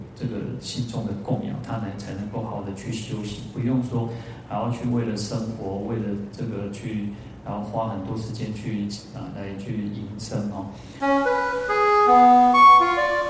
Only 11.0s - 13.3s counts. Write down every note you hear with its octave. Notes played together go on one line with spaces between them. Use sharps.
C#4
B4
G#4
B3
C#6
F4
D5